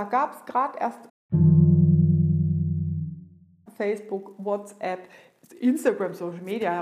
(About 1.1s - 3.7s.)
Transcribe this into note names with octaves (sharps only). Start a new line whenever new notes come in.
F#2 D#3 F3